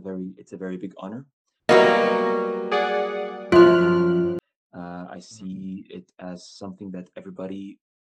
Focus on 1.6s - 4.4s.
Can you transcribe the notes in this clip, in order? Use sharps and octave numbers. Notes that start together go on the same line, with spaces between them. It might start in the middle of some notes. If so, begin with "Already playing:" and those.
F#3 G3 A#3 B3 F#4 D#5 A#5
G#4 D5 F#5
F#2 F3 F4 F6 F#6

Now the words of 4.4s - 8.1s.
Uh, I mm-hmm. see it as something that everybody